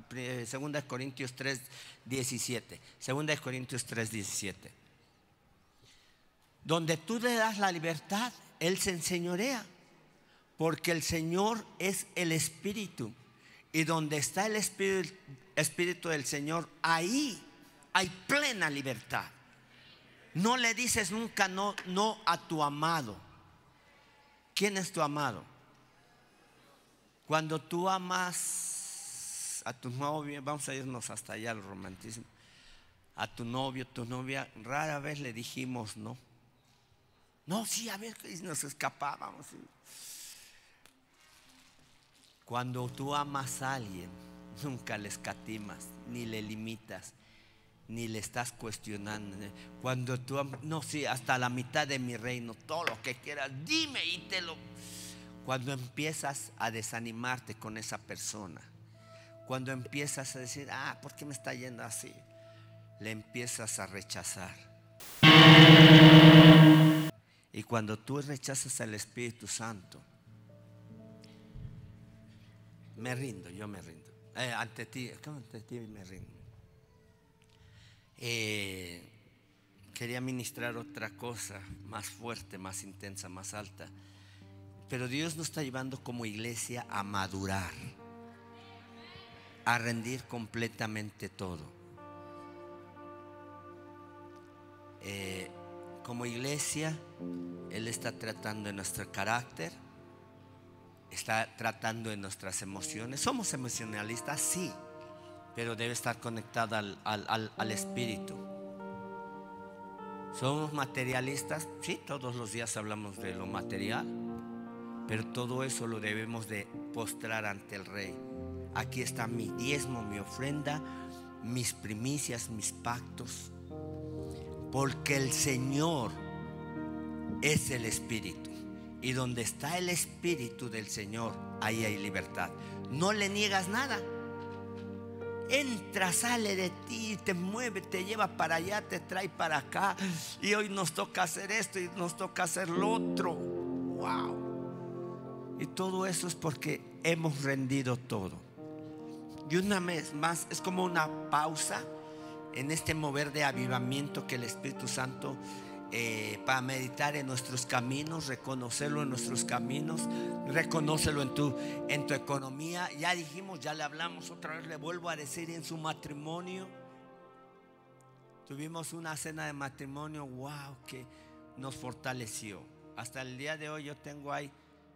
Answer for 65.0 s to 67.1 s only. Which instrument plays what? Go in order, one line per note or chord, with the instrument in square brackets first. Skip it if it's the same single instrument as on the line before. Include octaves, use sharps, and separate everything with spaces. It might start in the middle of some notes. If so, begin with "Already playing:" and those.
[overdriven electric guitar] D#3 E3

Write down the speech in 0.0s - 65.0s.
Segunda de Corintios 3, 17. Segunda de Corintios 3, 17. Donde tú le das la libertad, Él se enseñorea. Porque el Señor es el Espíritu. Y donde está el Espíritu, Espíritu del Señor, ahí hay plena libertad. No le dices nunca no, no a tu amado. ¿Quién es tu amado? Cuando tú amas a tu novio, vamos a irnos hasta allá al romantismo, a tu novio, tu novia, rara vez le dijimos no. No, sí, a ver, nos escapábamos. Cuando tú amas a alguien, nunca le escatimas, ni le limitas, ni le estás cuestionando. Cuando tú amas, no, sí, hasta la mitad de mi reino, todo lo que quieras, dime y te lo cuando empiezas a desanimarte con esa persona, cuando empiezas a decir, ah, ¿por qué me está yendo así? Le empiezas a rechazar.